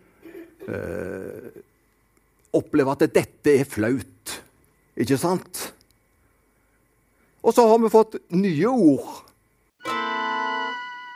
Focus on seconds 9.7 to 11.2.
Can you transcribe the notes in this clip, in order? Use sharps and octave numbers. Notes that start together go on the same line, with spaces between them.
A#3 C4 E4 A4 C5 B5 F#6